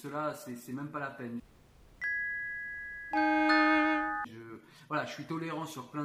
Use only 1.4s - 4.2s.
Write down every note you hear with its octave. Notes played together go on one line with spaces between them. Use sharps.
G#6 B6
D#4 G#5 G6
D#6 F#6 A6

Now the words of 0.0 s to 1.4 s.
cela, c'est même pas la peine.